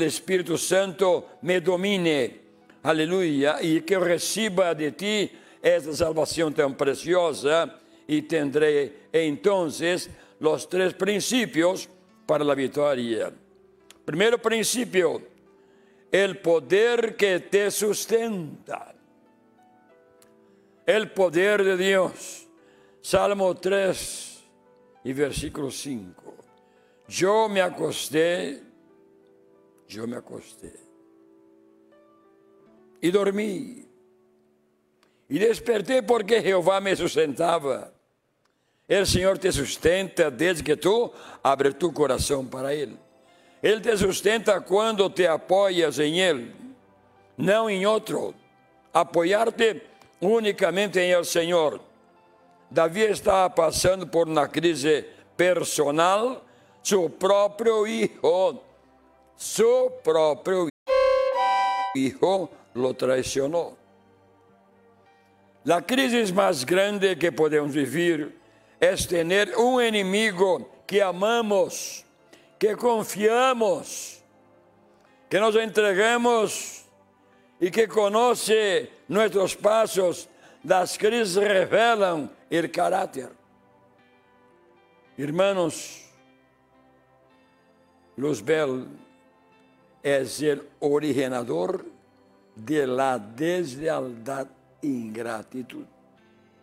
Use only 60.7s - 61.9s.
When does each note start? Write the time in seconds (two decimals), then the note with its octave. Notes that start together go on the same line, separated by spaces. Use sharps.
60.88 C5 C#5
61.34 G5 B5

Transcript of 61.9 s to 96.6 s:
hijo lo traicionou. A crise mais grande que podemos viver é ter um inimigo que amamos, que confiamos, que nos entregamos e que conhece nossos passos, das crises revelam o caráter. Irmãos, Luzbel é o originador de la deslealdade e ingratitude.